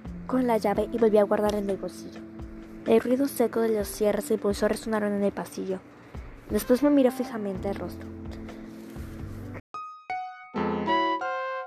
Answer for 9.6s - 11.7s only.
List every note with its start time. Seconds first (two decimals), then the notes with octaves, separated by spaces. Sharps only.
9.74 D#6
10.10 F#5 C#7
10.54 F2 G#3 B3 A4
10.87 E4 F#4 C#5 B5
11.21 C5 F#5 F6